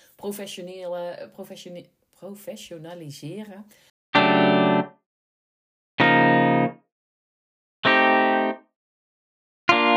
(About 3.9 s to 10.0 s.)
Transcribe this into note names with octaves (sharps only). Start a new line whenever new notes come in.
C#3 F#3 A3 D4 G4
C#3 F3 A#3 D#4
A3 C4 D#4 G4
A#3 D4 F4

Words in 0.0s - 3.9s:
professionele, professionaliseren